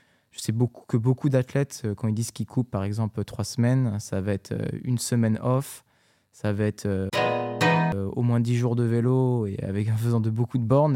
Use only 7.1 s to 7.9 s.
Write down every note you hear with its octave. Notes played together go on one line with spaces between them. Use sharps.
A#2 G#3 B3 B4 D#5
E3 B3 D#4 B4 D#5